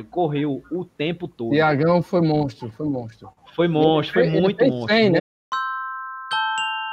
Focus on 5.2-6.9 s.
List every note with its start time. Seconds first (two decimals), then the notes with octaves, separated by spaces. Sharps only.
5.52 C6 E6 G6
6.31 A5 E6 G6 G7
6.58 F7